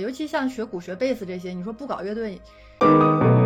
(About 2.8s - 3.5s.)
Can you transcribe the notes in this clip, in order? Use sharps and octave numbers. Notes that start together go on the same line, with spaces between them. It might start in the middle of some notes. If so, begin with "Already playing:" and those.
D#3 G#3 B3 D6
D#6
B2 F#3 A3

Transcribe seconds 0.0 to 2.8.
尤其像学鼓、学贝斯这些，你说不搞乐队